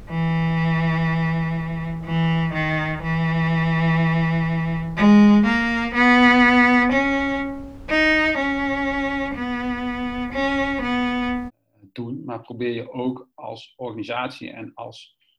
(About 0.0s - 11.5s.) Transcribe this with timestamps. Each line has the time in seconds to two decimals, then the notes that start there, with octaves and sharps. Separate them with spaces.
0.10 E3
2.05 E3
2.53 D#3
3.02 E3
4.97 G#3
5.46 A#3
5.95 B3
6.92 C#4
7.89 D#4
8.38 C#4
9.35 B3
10.33 C#4
10.82 B3